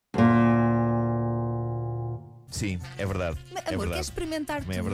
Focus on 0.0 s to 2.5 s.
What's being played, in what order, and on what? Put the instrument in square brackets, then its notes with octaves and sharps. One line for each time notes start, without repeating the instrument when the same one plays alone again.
[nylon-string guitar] D2 A#2